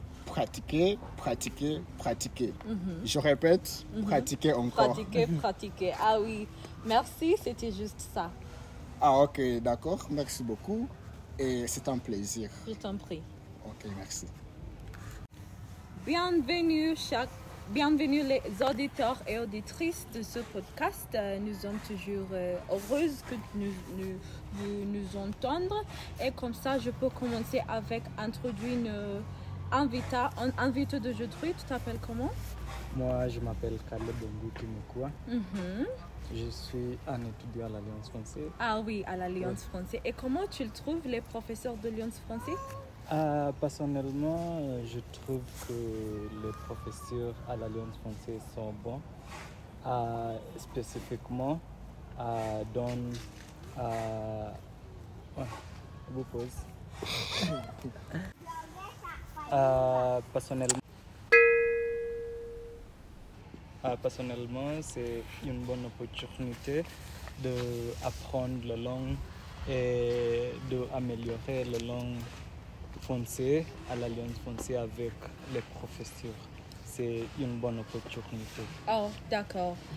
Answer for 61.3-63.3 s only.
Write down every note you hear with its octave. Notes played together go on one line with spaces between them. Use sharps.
A#4 G#6 B6 C7 D#7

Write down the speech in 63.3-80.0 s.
euh, personnellement, c'est une bonne opportunité d'apprendre la langue et d'améliorer la langue française à l'Alliance française avec les professeurs. c'est une bonne opportunité. Oh, d'accord.